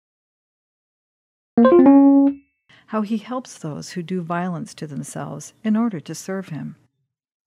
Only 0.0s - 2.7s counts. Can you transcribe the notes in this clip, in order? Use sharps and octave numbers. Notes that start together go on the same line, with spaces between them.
A#3
C5
F4
C4
C#4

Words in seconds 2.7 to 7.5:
how he helps those who do violence to themselves in order to serve him.